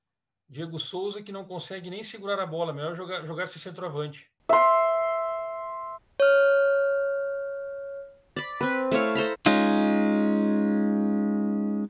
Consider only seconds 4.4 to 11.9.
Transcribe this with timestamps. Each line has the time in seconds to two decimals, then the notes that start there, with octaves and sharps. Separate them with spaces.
4.49 E5 C6
6.20 C#5 F6
8.36 D5 B5
8.61 C4 B4
8.91 A3 E4 C#5 F5
9.15 A4 C5 A#5 B5
9.46 G#3 C#4 D#4 F4